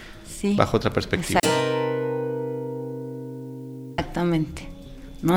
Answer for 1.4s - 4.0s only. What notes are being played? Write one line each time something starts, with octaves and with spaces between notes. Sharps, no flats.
C3 D#4 A#4 B4 G5 A5